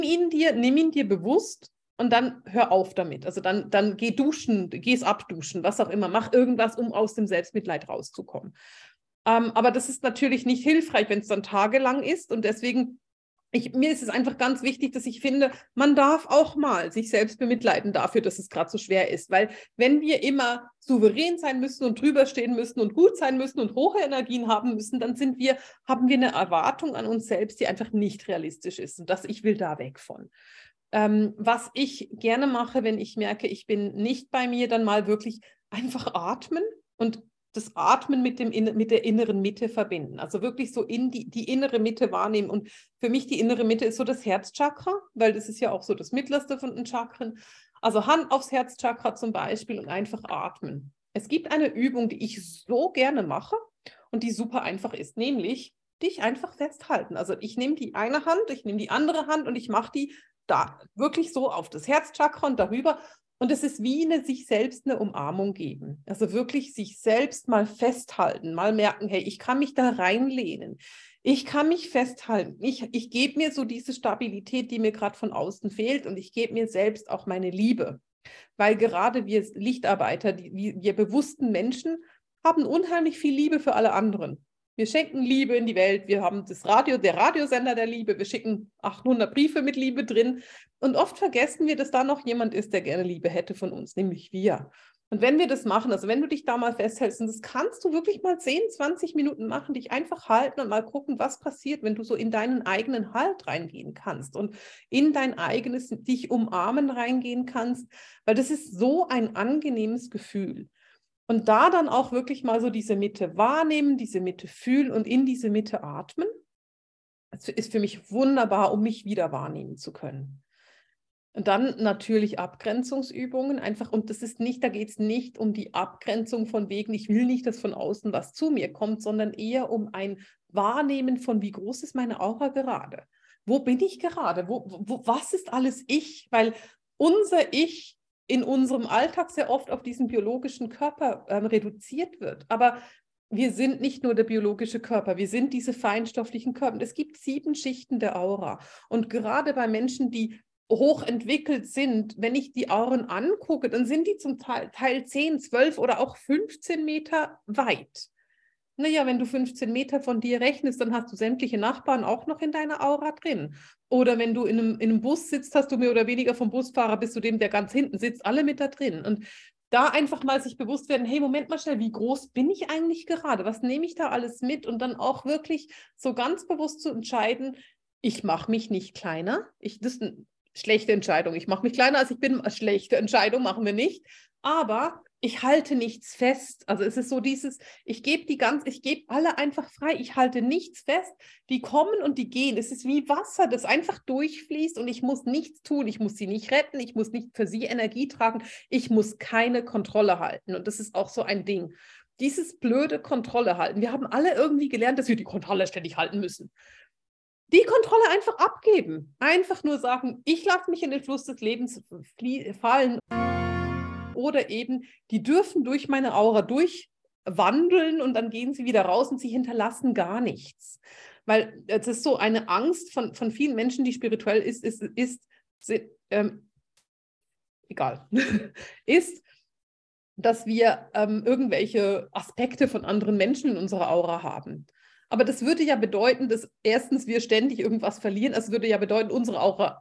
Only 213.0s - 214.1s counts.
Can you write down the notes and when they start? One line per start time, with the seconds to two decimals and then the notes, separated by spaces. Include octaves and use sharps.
213.11 F2 C3 A#3 F4 C#6 A6